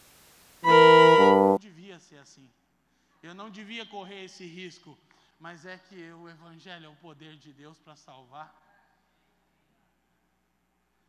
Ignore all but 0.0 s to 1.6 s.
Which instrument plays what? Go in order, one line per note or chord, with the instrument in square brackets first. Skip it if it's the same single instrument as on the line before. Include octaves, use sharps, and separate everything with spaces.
[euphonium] E3 [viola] A#4 B5
[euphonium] G2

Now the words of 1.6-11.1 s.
devia ser assim. Eu não devia correr esse risco. Mas é que o Evangelho é o poder de Deus para salvar.